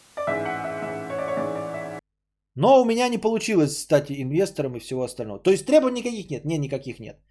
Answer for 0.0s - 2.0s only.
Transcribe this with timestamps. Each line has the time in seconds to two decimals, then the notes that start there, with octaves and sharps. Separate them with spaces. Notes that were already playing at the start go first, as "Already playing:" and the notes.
0.17 D5
0.27 A1 G#2 E3 E5
0.45 F#5
0.64 E5
0.82 A1 G#2 E3 E5
1.10 C#5
1.18 D5
1.28 C#5
1.37 A1 G#2 E3 D5
1.55 D5
1.74 E5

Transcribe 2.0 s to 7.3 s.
Но у меня не получилось стать инвестором и всего остального. То есть требований никаких нет? Не, никаких нет.